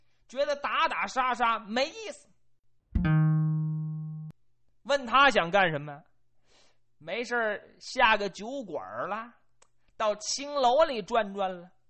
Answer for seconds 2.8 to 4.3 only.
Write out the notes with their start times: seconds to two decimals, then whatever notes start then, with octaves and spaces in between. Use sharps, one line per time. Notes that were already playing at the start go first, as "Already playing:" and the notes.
2.95 F3
3.04 D#3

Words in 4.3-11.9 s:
问他想干什么？没事下个酒馆了，到青楼里转转了，